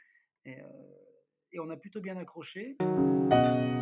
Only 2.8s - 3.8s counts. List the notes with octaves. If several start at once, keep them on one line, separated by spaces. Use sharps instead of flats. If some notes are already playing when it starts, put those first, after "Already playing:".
Already playing: D#3 F#3
C#3
B2 D#5 F#5